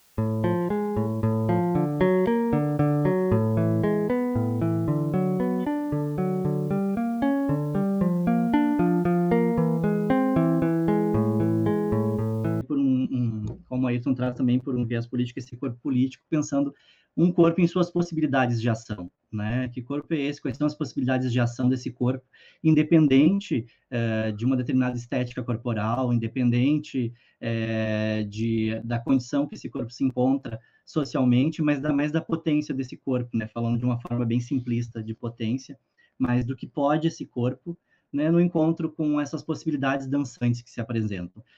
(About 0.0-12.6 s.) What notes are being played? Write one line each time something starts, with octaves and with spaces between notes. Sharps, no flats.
A2
F3
G#3
A2
A2
F3
D3
F#3
A#3
D3
D3
F#3
A2
E3
G#3
B3
A2
E3
D3
F#3
B3
D4
D3
F#3
D3
G3
A#3
C#4
D3
G3
F3
A#3
D4
F3
F3
A#3
E3
G#3
C4
E3
E3
G#3
A2
E3
G#3
A2
A2
E3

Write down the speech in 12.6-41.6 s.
por um, um como Ayrton traz também por um viés político, esse corpo político, pensando um corpo em suas possibilidades de ação, né? Que corpo é esse? Quais são as possibilidades de ação desse corpo, independente é, de uma determinada estética corporal, independente é, de, da condição que esse corpo se encontra socialmente, mas da, mais da potência desse corpo, né? Falando de uma forma bem simplista de potência, mas do que pode esse corpo, né? No encontro com essas possibilidades dançantes que se apresentam.